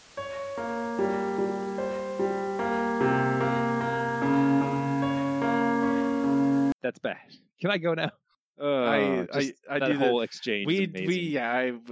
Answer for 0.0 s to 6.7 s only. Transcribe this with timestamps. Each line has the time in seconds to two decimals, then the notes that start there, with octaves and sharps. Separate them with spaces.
0.17 C#5
0.57 A#3
0.99 G3
1.38 G3
1.78 C5
2.19 G3
2.59 A#3
3.01 C3
3.41 A#3
3.81 A#3
4.22 C#3
4.61 C#3
5.02 C#5
5.42 A#3
5.83 C#4
6.24 C#3